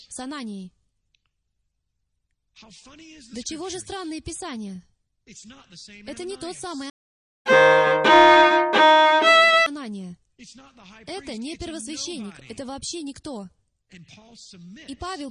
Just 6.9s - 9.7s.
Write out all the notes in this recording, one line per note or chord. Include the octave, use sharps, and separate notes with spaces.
D#3 C5
D#4 F4
D#4
E5